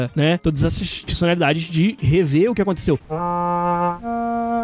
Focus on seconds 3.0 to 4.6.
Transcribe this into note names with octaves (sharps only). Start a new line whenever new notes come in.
D#3
F3
A#3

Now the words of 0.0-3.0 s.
né? Todas essas funcionalidades de rever o que aconteceu.